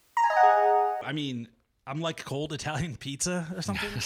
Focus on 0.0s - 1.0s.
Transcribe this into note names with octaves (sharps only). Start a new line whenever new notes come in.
A#5
G#5
D#5
F#5
G#4